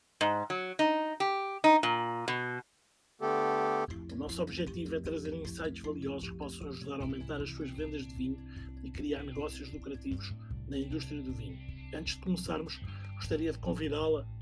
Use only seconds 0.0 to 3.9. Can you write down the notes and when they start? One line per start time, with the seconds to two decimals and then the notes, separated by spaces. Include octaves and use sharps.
0.21 G#2
0.50 F#3
0.79 D#4
1.20 G4
1.64 D#4
1.83 A#2
2.28 B2
3.21 D3 A3 B3 G4 A4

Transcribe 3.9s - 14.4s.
O nosso objetivo é trazer insights valiosos que possam ajudar a aumentar as suas vendas de vinho e criar negócios lucrativos na indústria do vinho. Antes de começarmos, gostaria de convidá-la